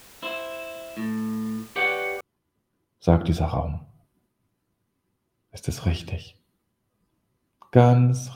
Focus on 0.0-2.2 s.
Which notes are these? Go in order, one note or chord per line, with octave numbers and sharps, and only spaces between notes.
E4 C5
A2
G4 B4 C#5 D5 F#5 G5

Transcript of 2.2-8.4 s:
sagt dieser Raum. Ist es richtig? Ganz